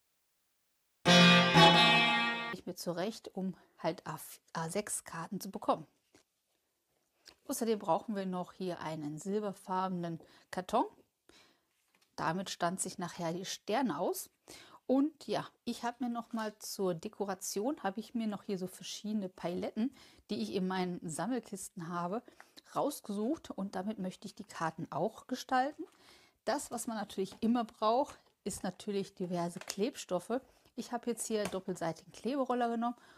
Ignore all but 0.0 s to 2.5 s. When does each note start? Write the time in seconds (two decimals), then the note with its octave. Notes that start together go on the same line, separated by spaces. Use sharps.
1.05 C3 F3 A#3
1.54 E2 E3 F#4
1.74 A#3